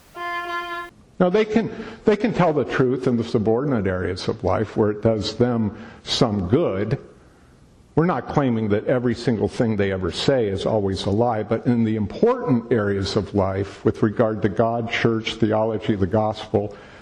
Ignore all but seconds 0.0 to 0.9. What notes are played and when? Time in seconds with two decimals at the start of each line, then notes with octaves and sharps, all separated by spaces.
0.17 F4
0.47 F4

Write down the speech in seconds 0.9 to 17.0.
Now they can, they can tell the truth in the subordinate areas of life where it does them some good. We're not claiming that every single thing they ever say is always a lie, but in the important areas of life with regard to God, church, theology, the gospel,